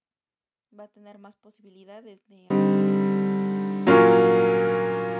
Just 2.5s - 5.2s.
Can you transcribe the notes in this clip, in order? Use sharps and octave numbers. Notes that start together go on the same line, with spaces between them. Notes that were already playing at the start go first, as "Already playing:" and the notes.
Already playing: D3 G3 C4 D#4
A#2 F#3 A#3 C#4 F4